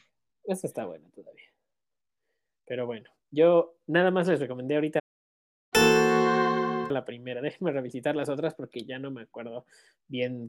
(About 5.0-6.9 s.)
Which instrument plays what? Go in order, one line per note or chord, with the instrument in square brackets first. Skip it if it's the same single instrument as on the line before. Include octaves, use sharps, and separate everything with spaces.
[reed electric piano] E3 A#3 F#6 [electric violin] F#4 C5 [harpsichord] A4